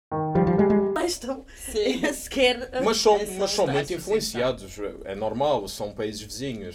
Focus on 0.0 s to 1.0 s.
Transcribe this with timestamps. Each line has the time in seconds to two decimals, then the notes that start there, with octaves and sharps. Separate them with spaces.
0.12 D#3
0.35 F3 G3
0.47 F3
0.58 G3 G#3
0.70 G#3